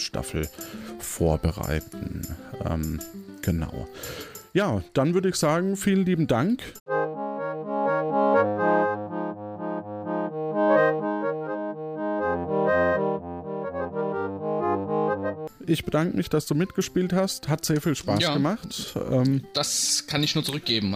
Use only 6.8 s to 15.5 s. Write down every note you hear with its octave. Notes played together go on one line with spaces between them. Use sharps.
D#3 G#4 C5
G#3 C#4
D#3 A#4 C#5
G#3 C#4
D#3 A#4 C#5
G#3 C#4
G#2 A#4 C#5
F3 G#3 D#4 G#4 C5
G#2
F3 G#3 D#4
G#2
F3 G#3 D#4
G#2
F3 G#3 D#4
D#3
G#3 D#4
C#5
D#3 C5 D#5
G#3 D#4
D#3 A#4 C#5
A#4
G#3 D#4 G#4 C5
D#3
G#3 D#4
F2 G#4 C5
D#3 G3
F2 C5 D#5
D#3 G3
F2
D#3 G3
F2 A#4 C#5
C#5
G#4 C5
D#3 G3
G4 A#4
G2 G4 A#4
D#3 G#3
G2 F4 G#4
D#3 G#3
G2 G#4 C5
C5 D#5
D#3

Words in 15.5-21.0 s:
Ich bedanke mich, dass du mitgespielt hast. Hat sehr viel Spaß Ja. gemacht. Ähm, Das kann ich nur zurückgeben.